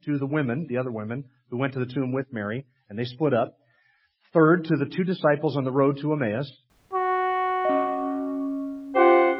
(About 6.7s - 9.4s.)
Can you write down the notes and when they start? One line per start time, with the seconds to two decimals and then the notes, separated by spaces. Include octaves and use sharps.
6.93 F#4
7.65 C#4 D#5
8.96 F4 G4 C5 F#5